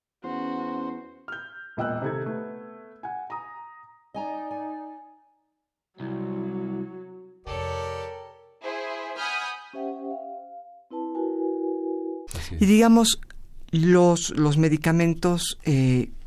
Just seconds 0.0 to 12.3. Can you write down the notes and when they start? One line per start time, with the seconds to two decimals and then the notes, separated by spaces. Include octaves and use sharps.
0.24 E2 C#4 F#4 C5
1.28 F6 G6
1.77 E1 A#2 D#5 G5 E6 F#6
2.02 C3 D#3 D#4 A4 G#6
2.26 A3 B3
3.03 F#5 G#5
3.30 A#5 D#6
4.14 D#4 D5 D#5 G#5 A#5
4.51 G#5
6.00 C2 F#3 E4
7.47 F2 C3 G4 A4 A#4 C#5 D5
8.63 E4 G#4 C5
9.17 F#5 G#5 B5 D#6 F6 G6
9.73 C#4 G4 C5 E5 F#5 G5
10.11 F5
10.91 C4 E4 B4 A5
11.15 E4 F#4 A#4 B4 G#5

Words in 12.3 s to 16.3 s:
Y digamos, los, los medicamentos eh,